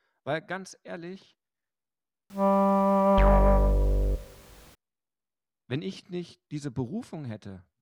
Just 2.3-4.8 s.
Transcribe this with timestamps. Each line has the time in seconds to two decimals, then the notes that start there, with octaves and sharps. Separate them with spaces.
2.32 G3
3.18 G1